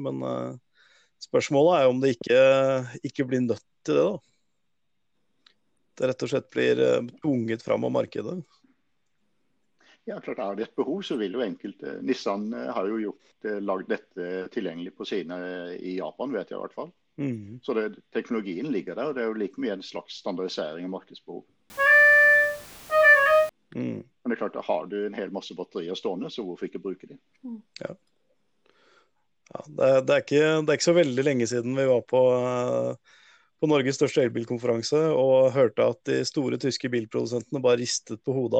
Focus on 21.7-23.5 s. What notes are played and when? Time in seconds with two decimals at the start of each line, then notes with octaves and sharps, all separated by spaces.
21.79 C#5
21.86 D5
22.91 D#5
23.03 D5
23.15 C#5
23.26 D#5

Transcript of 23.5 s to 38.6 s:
Mm. Men det er klart, har du en hel masse batterier stående, så hvorfor ikke bruke de? Mm. Ja. Ja, det, det, er ikke, det, er ikke, så veldig lenge siden vi var på, på Norges største elbilkonferanse og hørte at de store tyske bilprodusentene bare ristet på hodet